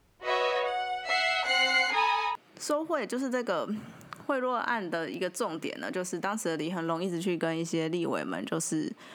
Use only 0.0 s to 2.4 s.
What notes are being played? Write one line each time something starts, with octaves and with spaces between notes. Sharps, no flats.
F#4 B4 C#5 D#5 E5
F#5
E5 F#5 C7
C4 F#5 F#6 C7 C#7
A4 G#5 A#5 B5 D#6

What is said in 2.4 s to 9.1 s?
收贿就是这个贿赂案的一个重点呢，就是当时的李恒龙一直去跟一些立委们，就是